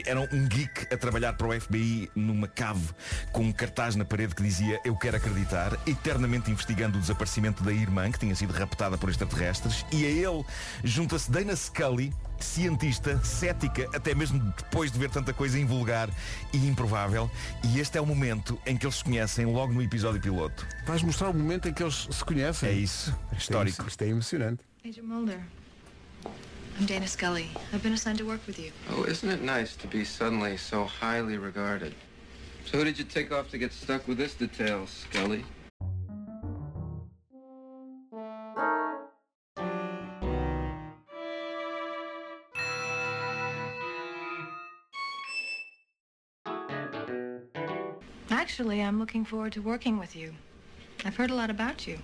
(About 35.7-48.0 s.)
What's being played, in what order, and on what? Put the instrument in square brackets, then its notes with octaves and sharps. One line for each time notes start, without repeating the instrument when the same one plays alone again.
[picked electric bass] F#2
G#3
A3
E1 F#2 A#3 D4
D#2 D3
E2 A#2 D#3 F#3
[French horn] C4
A3
[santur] A3 C#4 D#4 [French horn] A#4
[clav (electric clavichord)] F3 G4 D5 [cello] F#3 D4
[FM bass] C2 [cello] A#2 D#3 [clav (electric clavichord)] F#3 B3
[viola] E4 D5
[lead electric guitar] D2 A2 [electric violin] B4 [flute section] G5 E6 F6 [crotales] A#6 E7
[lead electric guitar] E3 [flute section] F4 D#6
[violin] C#6
E7
[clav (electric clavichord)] A3 E4 F#4 G#4
C#3 A3 D4 D#5 G#5
A2 A3 C#4 D4
B2
D3 E3 B4
E3 G3 F#4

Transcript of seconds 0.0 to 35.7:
Era um geek a trabalhar para o FBI Numa cave com um cartaz na parede que dizia Eu quero acreditar Eternamente investigando o desaparecimento da irmã Que tinha sido raptada por extraterrestres. E a ele junta-se Dana Scully Cientista, cética Até mesmo depois de ver tanta coisa invulgar E improvável E este é o momento em que eles se conhecem Logo no episódio piloto Vais mostrar o momento em que eles se conhecem. É isso, é histórico Isto é emocionante. Agent Mulder. I'm Dana Scully. I've been assigned to work with you. Oh, isn't it nice to be suddenly so highly regarded? So who did you take off to get stuck with this detail, Scully?